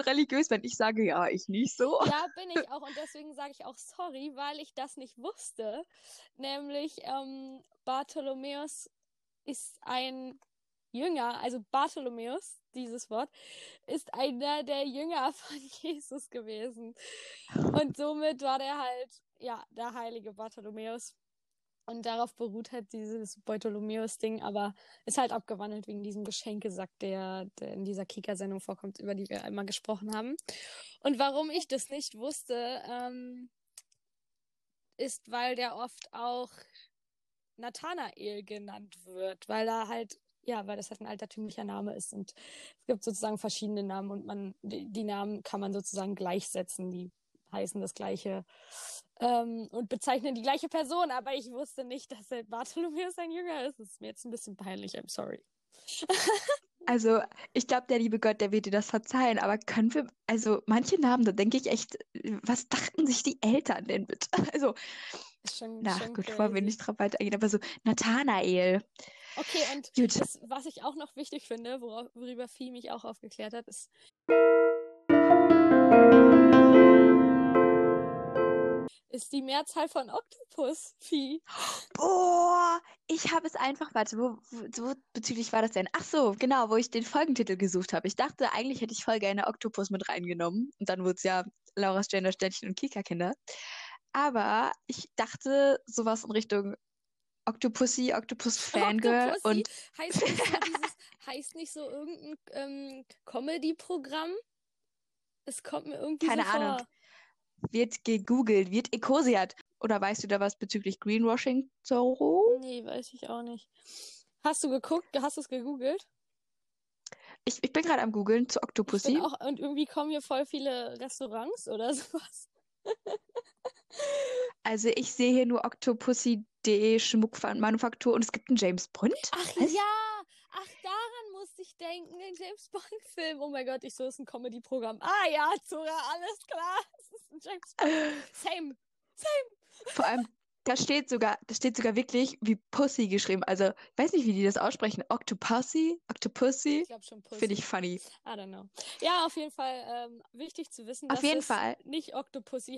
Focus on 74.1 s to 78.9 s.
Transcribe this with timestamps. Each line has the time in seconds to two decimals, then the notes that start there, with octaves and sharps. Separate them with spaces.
74.29 E4 A#4 E5
75.09 D4 E4 A#4 E5
75.30 F4
75.50 E4
75.71 C4
75.91 A#3 E4 A#4 E5
76.12 C4
76.32 E4
76.53 C4
76.73 F4 A4 C5
77.55 F4 A4 C5
78.36 F4 A4 C5